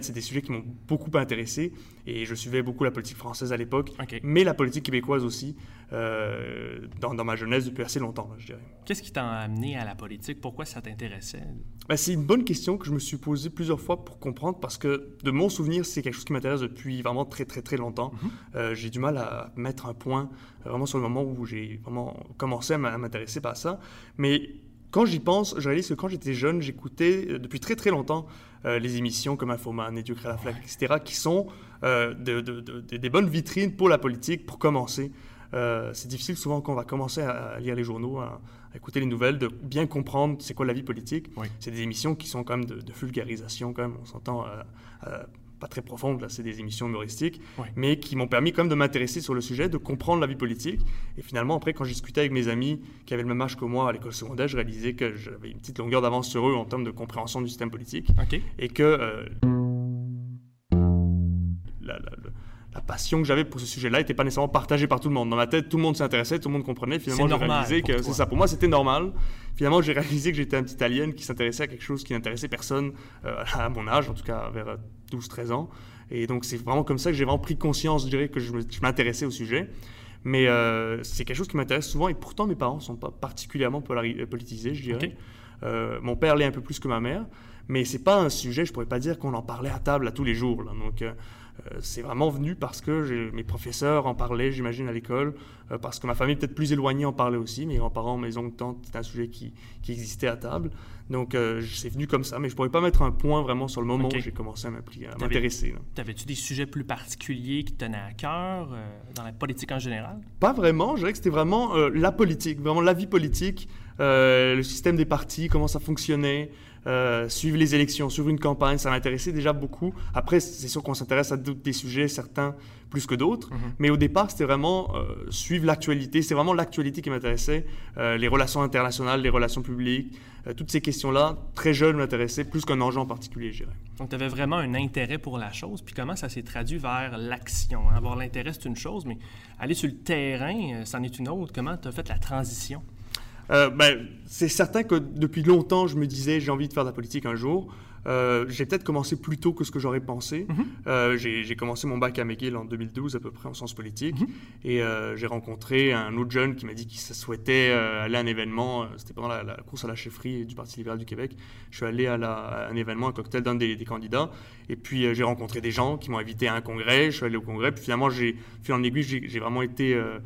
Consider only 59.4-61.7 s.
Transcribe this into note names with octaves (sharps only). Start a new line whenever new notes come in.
B2
F2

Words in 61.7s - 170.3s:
la, passion que j'avais pour ce sujet-là n'était pas nécessairement partagée par tout le monde. Dans ma tête, tout le monde s'intéressait, tout le monde comprenait. Finalement, j'ai réalisé que c'est ça. Pour moi, c'était normal. Finalement, j'ai réalisé que j'étais un petit alien qui s'intéressait à quelque chose qui n'intéressait personne euh, à mon âge, en tout cas vers 12-13 ans. Et donc, c'est vraiment comme ça que j'ai vraiment pris conscience, je dirais, que je m'intéressais au sujet. Mais euh, c'est quelque chose qui m'intéresse souvent, et pourtant, mes parents ne sont pas particulièrement politisés, je dirais. Euh, mon père l'est un peu plus que ma mère, mais c'est pas un sujet, je pourrais pas dire qu'on en parlait à table à tous les jours. Là. Donc, euh, euh, c'est vraiment venu parce que mes professeurs en parlaient, j'imagine, à l'école, euh, parce que ma famille peut-être plus éloignée en parlait aussi, mes grands-parents, mes oncles, tantes, c'était un sujet qui, qui, existait à table. Donc c'est venu comme ça, mais je pourrais pas mettre un point vraiment sur le moment où j'ai commencé à m'intéresser. T'avais-tu des sujets plus particuliers qui tenaient à cœur dans la politique en général? Pas vraiment, je dirais que c'était vraiment la politique, vraiment la vie politique, le système des partis, comment ça fonctionnait, euh, suivre les élections, suivre une campagne, ça m'intéressait déjà beaucoup. Après, c'est sûr qu'on s'intéresse à des sujets, certains plus que d'autres, mhm. mais au départ, c'était vraiment euh, suivre l'actualité. C'est vraiment l'actualité qui m'intéressait, euh, les relations internationales, les relations publiques, toutes ces questions-là, très jeune, m'intéressaient plus qu'un enjeu en particulier, je dirais. Donc, tu avais vraiment un intérêt pour la chose, puis comment ça s'est traduit vers l'action? Hein? Avoir l'intérêt, c'est une chose, mais aller sur le terrain, c'en est une autre. Comment tu as fait la transition? Euh, ben, c'est certain que depuis longtemps, je me disais j'ai envie de faire de la politique un jour. Euh, j'ai peut-être commencé plus tôt que ce que j'aurais pensé. Mhm. euh, j'ai commencé mon bac à McGill en 2012 à peu près en sciences politiques mhm. et euh, j'ai rencontré un autre jeune qui m'a dit qu'il souhaitait aller à un événement. C'était pendant la, la, course à la chefferie du Parti libéral du Québec. Je suis allé à, la, à un événement, un cocktail d'un des, des, candidats et puis j'ai rencontré des gens qui m'ont invité à un congrès. Je suis allé au congrès puis finalement j'ai fait en aiguille, j'ai vraiment été